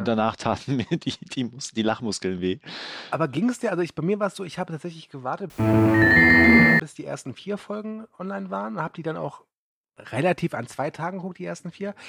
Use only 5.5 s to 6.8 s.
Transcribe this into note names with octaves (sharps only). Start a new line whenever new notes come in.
A2
A2
A2
A#6
E2 A6
A#6
E2 C7
E2 A#6
A#3 C7
E3